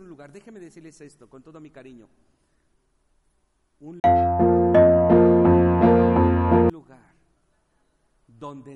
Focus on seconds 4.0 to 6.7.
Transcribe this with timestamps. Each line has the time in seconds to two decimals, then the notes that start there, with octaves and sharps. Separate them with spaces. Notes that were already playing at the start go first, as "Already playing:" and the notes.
4.04 F2 F5
4.39 F3 A#3 F4 A#4
4.74 F2 D#5
5.09 F3 A#3 F4 A#4
5.45 F2
5.81 F3 A#3 F4 A#4
6.16 F2
6.51 F3 A#3 F4 A#4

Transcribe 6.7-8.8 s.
lugar donde